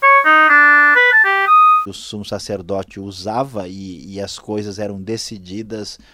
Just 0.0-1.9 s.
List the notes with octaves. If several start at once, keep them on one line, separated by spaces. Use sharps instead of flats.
C#5
D#4
D4
B4
A5
G4
D#6